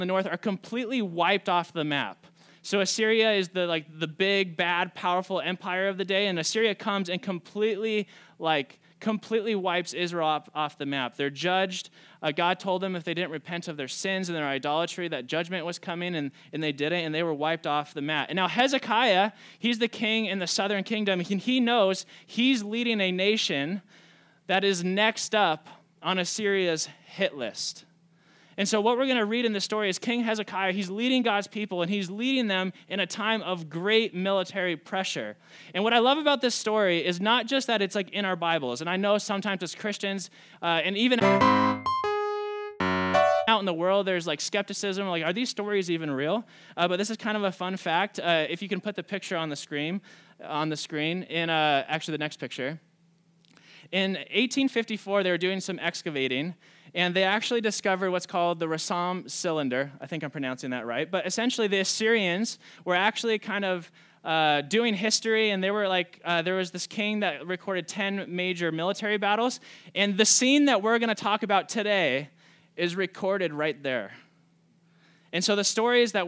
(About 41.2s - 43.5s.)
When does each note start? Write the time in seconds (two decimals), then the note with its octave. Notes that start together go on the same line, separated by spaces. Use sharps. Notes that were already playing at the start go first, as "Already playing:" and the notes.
41.21 C3 G3 D5 E5 B5 C7
41.41 G#2 C4 B5 C6
41.86 C6
42.04 G#4
42.80 F#2
43.14 D5 E5 F#5 C#6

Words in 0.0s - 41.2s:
the north, are completely wiped off the map. So Assyria is the like the big, bad, powerful empire of the day, and Assyria comes and completely like completely wipes Israel off, off the map. They're judged. Uh, God told them if they didn't repent of their sins and their idolatry, that judgment was coming, and, and they didn't, and they were wiped off the map. And now Hezekiah, he's the king in the southern kingdom, and he knows he's leading a nation that is next up on Assyria's hit list. And so, what we're going to read in this story is King Hezekiah. He's leading God's people, and he's leading them in a time of great military pressure. And what I love about this story is not just that it's like in our Bibles. And I know sometimes as Christians, uh, and even